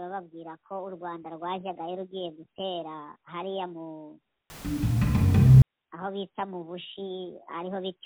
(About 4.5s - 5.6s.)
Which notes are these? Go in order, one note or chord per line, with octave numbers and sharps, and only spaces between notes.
D4
A#2
D2
F#1
C2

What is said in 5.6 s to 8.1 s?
aho bita mu bushi ariho bita